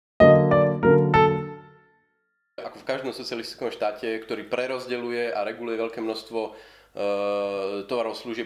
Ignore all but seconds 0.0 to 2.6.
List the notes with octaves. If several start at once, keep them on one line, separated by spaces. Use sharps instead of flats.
D3 F#3 A#3 D#5
D5
D3 F#3 A#3 A#4
A4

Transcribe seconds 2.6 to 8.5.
ako v každom socialistickom štáte, ktorý prerozdeľuje a reguluje veľké množstvo tovarov, služieb